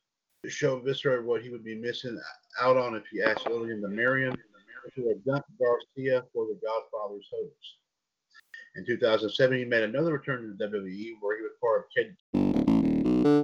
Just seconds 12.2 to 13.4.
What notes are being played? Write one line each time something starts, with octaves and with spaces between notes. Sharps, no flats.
G1
D1
A1
D#1
B1
D3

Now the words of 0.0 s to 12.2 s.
to show Viscera what he would be missing out on if he asked Lillian to marry him, to have dumped Garcia for the Godfather's hopes. In 2007, he made another return to the WWE where he was part of Katie,